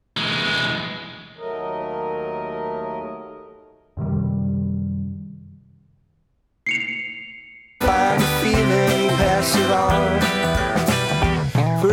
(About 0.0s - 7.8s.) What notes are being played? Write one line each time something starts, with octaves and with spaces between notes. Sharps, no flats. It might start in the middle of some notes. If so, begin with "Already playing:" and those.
E3 G#3
D#2 F#3 A3 A#4 D#5
F#2 C3 D#3 G3
C7 C#7 F7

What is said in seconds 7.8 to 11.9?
find a feeling, pass it on. For